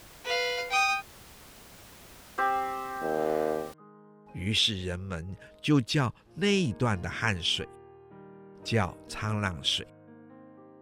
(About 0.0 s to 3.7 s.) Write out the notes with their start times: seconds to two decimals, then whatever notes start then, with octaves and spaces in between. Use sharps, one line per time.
0.24 B4 F5
0.70 G5 D#6
2.38 C4 G4 C5
3.02 D#2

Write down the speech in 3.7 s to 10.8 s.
于是人们就叫那一段的汉水叫沧浪水。